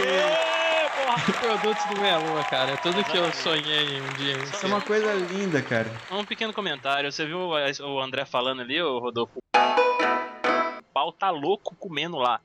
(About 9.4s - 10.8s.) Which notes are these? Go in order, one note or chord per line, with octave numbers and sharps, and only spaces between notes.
B2 A3 G#5
B4
B2 A3 E4
B2 A3 E4